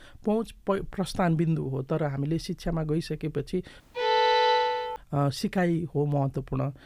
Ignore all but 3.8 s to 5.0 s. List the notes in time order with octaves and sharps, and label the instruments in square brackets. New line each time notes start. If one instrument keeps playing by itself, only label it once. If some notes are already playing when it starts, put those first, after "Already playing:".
[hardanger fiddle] A4 B4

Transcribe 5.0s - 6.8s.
सिकाइ हो महत्त्वपूर्ण।